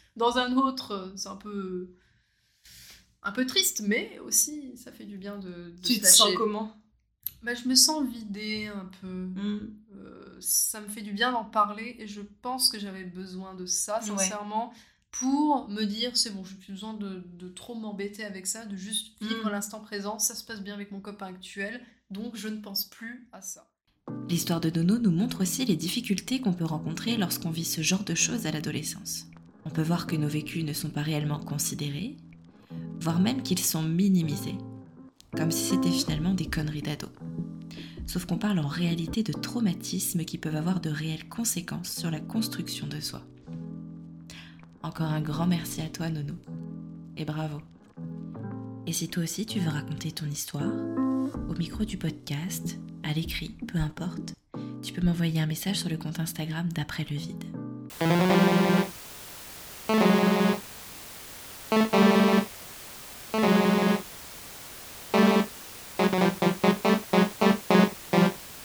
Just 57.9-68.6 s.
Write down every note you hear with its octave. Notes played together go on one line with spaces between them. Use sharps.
E3
F3
F#3
F3 G3
A3
F#3 G#3
A3
G3 A3
A3
F#3 G#3
G3 A3
F#3 G#3
F#3
F3 G3
F3 G3
F#3 G#3
G3 A3
F#3 G#3
G3 A3
F#3 G#3
F3 G3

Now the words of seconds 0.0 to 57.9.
Dans un autre, c'est un peu. un peu triste, mais aussi ça fait du bien de, de tu te sens comment? Bah, Je me sens vidée un peu. Mhm. Euh, ça me fait du bien d'en parler et je pense que j'avais besoin de ça, Ouais. sincèrement, pour me dire c'est bon, j'ai plus besoin de, de trop m'embêter avec ça, de juste vivre Mm. l'instant présent. Ça se passe bien avec mon copain actuel, donc je ne pense plus à ça. L'histoire de Nono nous montre aussi les difficultés qu'on peut rencontrer lorsqu'on vit ce genre de choses à l'adolescence. On peut voir que nos vécus ne sont pas réellement considérés, voire même qu'ils sont minimisés, comme si c'était finalement des conneries d'ado. Sauf qu'on parle en réalité de traumatismes qui peuvent avoir de réelles conséquences sur la construction de soi. Encore un grand merci à toi Nono, et bravo. Et si toi aussi tu veux raconter ton histoire, au micro du podcast, à l'écrit, peu importe, tu peux m'envoyer un message sur le compte Instagram d'après le vide.